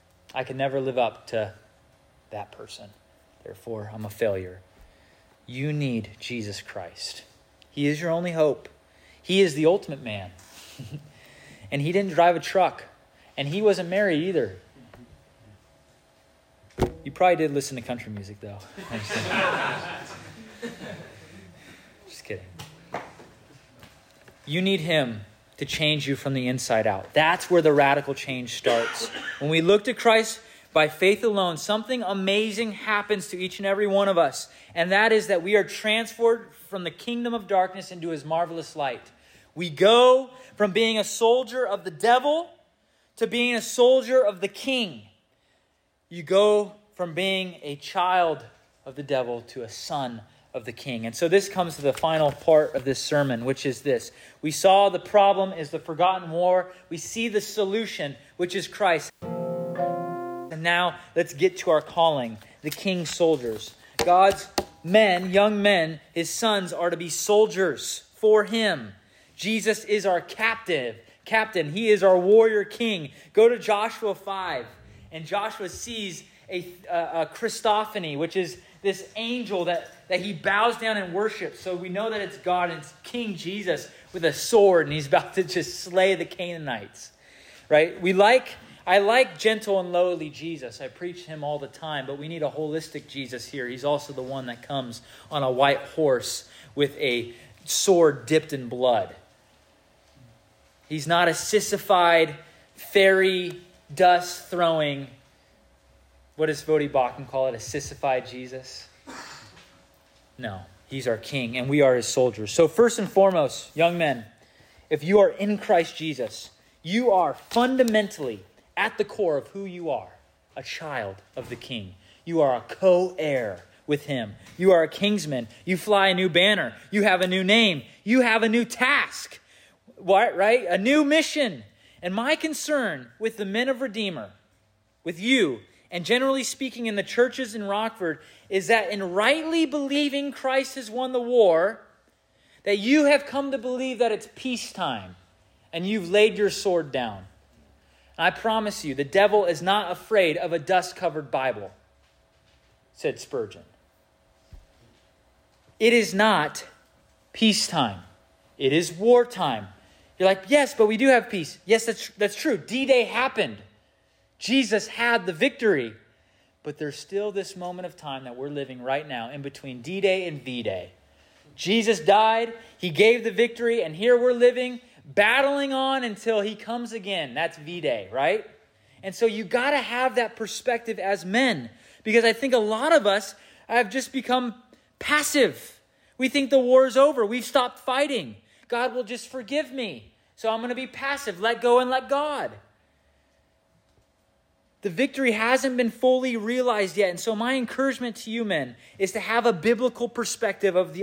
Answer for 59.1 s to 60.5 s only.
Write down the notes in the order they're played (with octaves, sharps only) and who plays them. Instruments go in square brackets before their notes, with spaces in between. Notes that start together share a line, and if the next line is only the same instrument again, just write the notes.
[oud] C3 [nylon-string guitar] E3 F3 A#3
[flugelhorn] F4 [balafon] C5 C#5 F5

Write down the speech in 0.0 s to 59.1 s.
I can never live up to that person. Therefore, I'm a failure. You need Jesus Christ. He is your only hope. He is the ultimate man. and he didn't drive a truck and he wasn't married either. You probably did listen to country music, though. Just kidding. You need him to change you from the inside out. That's where the radical change starts. When we look to Christ by faith alone, something amazing happens to each and every one of us, and that is that we are transferred from the kingdom of darkness into his marvelous light. We go from being a soldier of the devil to being a soldier of the king. You go from being a child of the devil to a son of the king. And so this comes to the final part of this sermon, which is this. We saw the problem is the forgotten war. We see the solution, which is Christ.